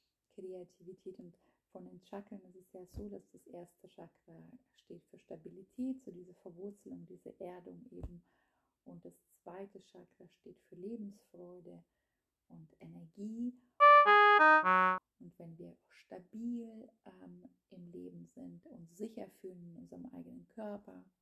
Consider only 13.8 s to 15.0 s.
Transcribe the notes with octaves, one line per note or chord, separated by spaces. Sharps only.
D5
G#4
D#4
F#3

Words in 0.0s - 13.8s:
Kreativität und von den Chakren ist es ja so, dass das erste Chakra steht für Stabilität, so diese Verwurzelung, diese Erdung eben. Und das zweite Chakra steht für Lebensfreude und Energie.